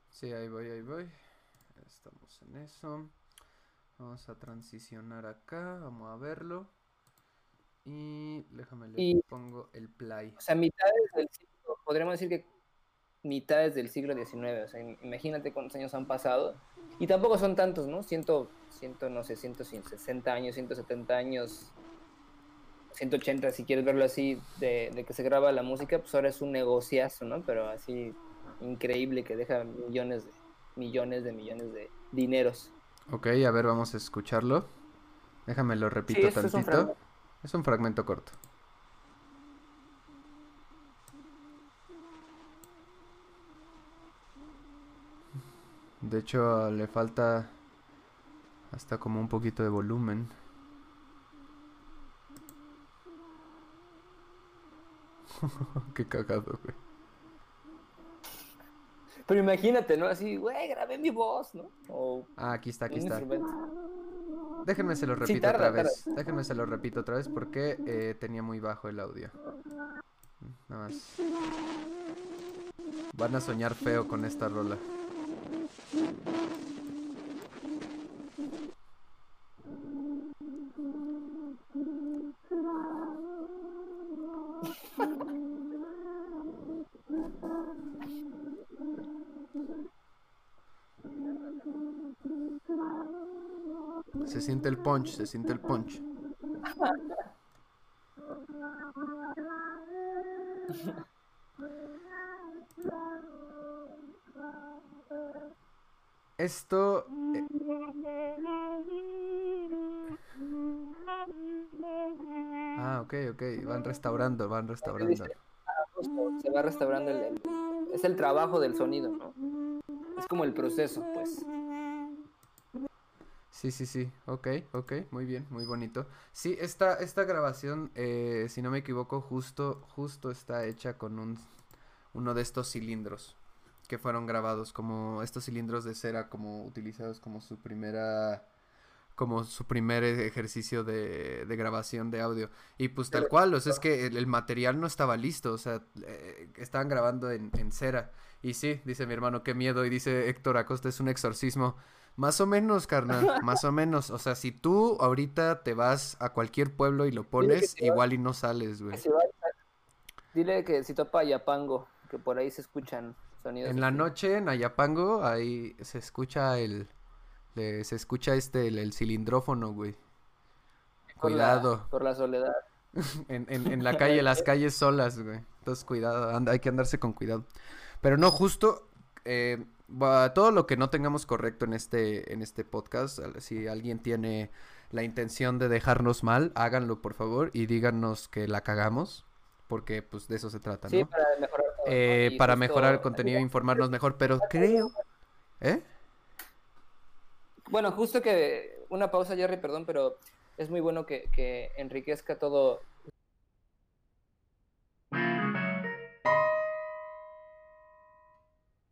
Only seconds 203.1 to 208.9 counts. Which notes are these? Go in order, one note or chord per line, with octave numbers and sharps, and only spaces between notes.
C#3 F3 A#3 C#4 E4 F4
C#3 G#3
C#2 F#3 C#5 E5
A#4
D#5 B5 C6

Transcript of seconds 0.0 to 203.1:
Sí, ahí voy, ahí voy. Estamos en eso. Vamos a transicionar acá, vamos a verlo. Y déjame le Y- pongo el play. O sea, mitades del siglo, podríamos decir que mitades del siglo XIX, o sea, im- imagínate cuántos años han pasado. Y tampoco son tantos, ¿no? Ciento, ciento no sé, 160 años, 170 años, 180 si quieres verlo así, de, de que se graba la música, pues ahora es un negociazo, ¿no? Pero así increíble que deja millones de millones de millones de dineros. Ok, a ver, vamos a escucharlo. Déjame lo repito Sí, esto es un tantito. fragmento. Es un fragmento corto. De hecho, le falta hasta como un poquito de volumen. Qué cagado, güey. Pero imagínate, ¿no? Así, güey, grabé mi voz, ¿no? O Ah, aquí está, aquí está. Déjenme se lo Sí, repito tarda, otra vez. Déjenme se lo repito otra vez porque eh, tenía muy bajo el audio. Nada más. Van a soñar feo con esta rola. Se siente el punch, se siente el punch. Esto eh, Ah, ok, ok, van restaurando, van restaurando. Se va restaurando el- es el trabajo del sonido, ¿no? Es como el proceso, pues. Sí, sí, sí, ok, ok, muy bien, muy bonito. Sí, esta, esta grabación, eh, si no me equivoco, justo, justo está hecha con un, uno de estos cilindros que fueron grabados, como estos cilindros de cera, como utilizados como su primera, como su primer ejercicio de, de grabación de audio. Y pues tal cual, o sea, es que el, el material no estaba listo, o sea, eh, estaban grabando en, en cera. Y sí, dice mi hermano, qué miedo, y dice Héctor Acosta, es un exorcismo. Más o menos, carnal, más o menos. O sea, si tú ahorita te vas a cualquier pueblo y lo pones, igual y no sales, güey. Dile que si topa Yapango, que por ahí se escuchan sonidos. En la noche en Ayapango, ahí se escucha el, le- se escucha este, el, el cilindrófono, güey. Por la- Cuidado. por la soledad. En, en, en la calle, las calles solas, güey. Entonces, cuidado, anda- hay que andarse con cuidado. Pero no, justo, eh, todo lo que no tengamos correcto en este, en este podcast, si alguien tiene la intención de dejarnos mal, háganlo, por favor, y díganos que la cagamos, porque, pues, de eso se trata, Sí, ¿no? para mejorar todo. Eh, para mejorar el contenido, informarnos mejor, pero creo... ¿Eh? Bueno, justo que una pausa, Jerry, perdón, pero es muy bueno que, que enriquezca todo